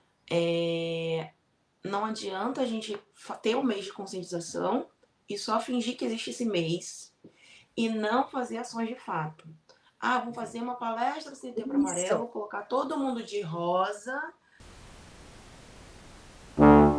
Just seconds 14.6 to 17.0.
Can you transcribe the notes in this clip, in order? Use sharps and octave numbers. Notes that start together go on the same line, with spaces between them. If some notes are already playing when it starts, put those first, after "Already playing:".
D2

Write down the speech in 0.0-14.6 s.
É, não adianta a gente ter um mês de conscientização e só fingir que existe esse mês e não fazer ações de fato. Ah, vamos fazer uma palestra sem tempo amarelo, colocar todo mundo de rosa,